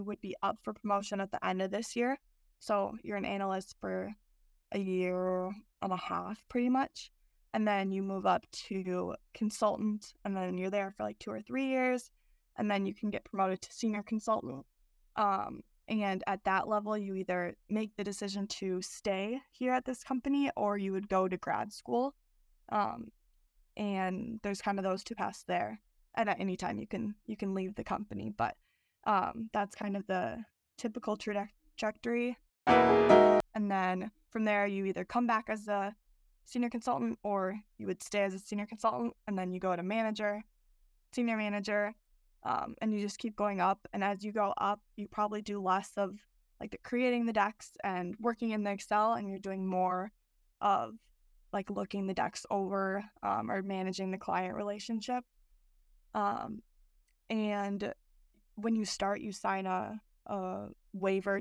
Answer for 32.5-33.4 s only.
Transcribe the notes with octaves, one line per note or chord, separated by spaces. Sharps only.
E2 B2 A#3 E4 B4 F#5
G#4
G#3 D#4 F#4 A#4 E5